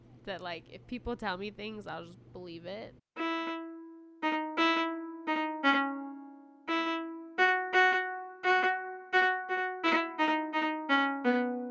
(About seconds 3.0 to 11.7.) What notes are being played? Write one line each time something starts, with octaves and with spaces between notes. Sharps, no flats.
E4
D#4
E4
D#4
C#4
E4
F#4
F#4
F#4
F#4
F#4
E4
D#4
D#4
C#4
B3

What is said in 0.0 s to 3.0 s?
that like if people tell me things, I'll just believe it.